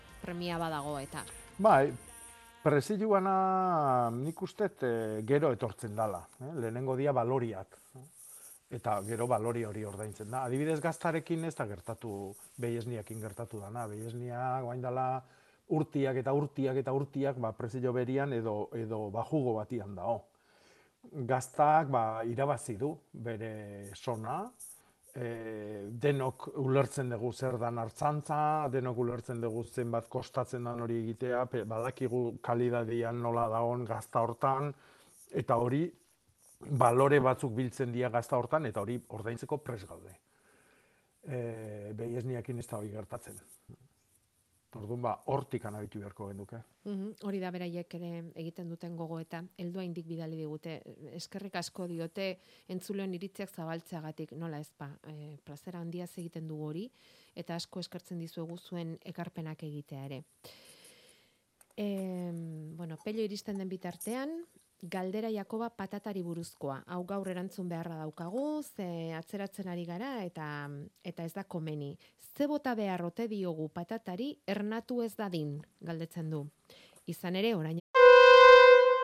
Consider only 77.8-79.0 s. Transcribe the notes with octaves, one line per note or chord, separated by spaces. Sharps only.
B4 C5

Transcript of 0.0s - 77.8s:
Premia badago eta. Bai, prezioana nik uste eh, gero etortzen dala, eh? lehenengo dia baloriak. eh? Eta gero balori hori ordaintzen da. Adibidez gaztarekin ez da gertatu, beiesniakin gertatu dana. Beiesnia guain dala urtiak eta urtiak eta urtiak ba, prezio berian edo, edo bajugo batian dao. Gaztak ba, irabazi du bere sona, e, denok ulertzen dugu zer dan hartzantza, denok ulertzen dugu zenbat kostatzen dan hori egitea, badakigu kalidadian nola dagon gazta hortan, eta hori balore batzuk biltzen dira gazta hortan, eta hori ordaintzeko pres gaude. E, Behiesniakin ez da hori gertatzen. Orduan ba, hortik anabitu beharko genduke. Mhm, Hori da beraiek ere egiten duten gogo eta heldu haindik bidali digute. Eskerrik asko diote entzulen iritziak zabaltzeagatik, nola ez ba, e, plazera handia egiten dugu hori eta asko eskertzen dizuegu zuen ekarpenak egitea ere. E, bueno, pello iristen den bitartean, galdera Jakoba patatari buruzkoa. Hau gaur erantzun beharra daukagu, ze atzeratzen ari gara eta eta ez da komeni. Ze bota behar ote diogu patatari ernatu ez dadin, galdetzen du. Izan ere, orain